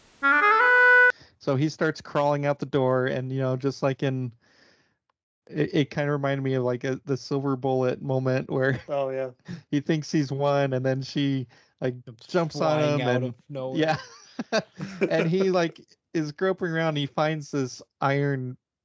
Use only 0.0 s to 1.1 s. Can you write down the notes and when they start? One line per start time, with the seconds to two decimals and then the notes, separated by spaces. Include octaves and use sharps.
0.23 C#4
0.32 D4
0.42 G#4
0.52 A4
0.60 B4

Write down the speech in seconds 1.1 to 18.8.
So he starts crawling out the door, and you know, just like in it, it kind of reminded me of like a, the silver bullet moment where Oh yeah. he thinks he's won and then she like jumps on him out and of nowhere. yeah and he like is groping around and he finds this iron